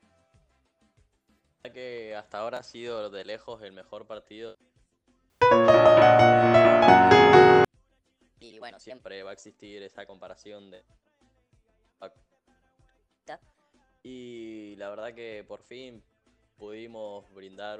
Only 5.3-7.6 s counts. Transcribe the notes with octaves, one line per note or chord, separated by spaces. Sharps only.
B4
A#2 C#5
D#5
A#1
D#5
A#1 F#5
A#2 F#5
A#2
E5
A#1
G#5
F#2 F#5
G#1 G#4
D#3 F#4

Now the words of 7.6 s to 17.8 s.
Y bueno, siempre va a existir esa comparación de... Y la verdad que por fin pudimos brindar